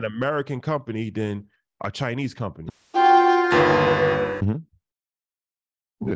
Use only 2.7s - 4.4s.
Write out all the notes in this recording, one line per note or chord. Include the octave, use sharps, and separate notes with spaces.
F4 F#4 G5
G1 D#2 B4 A6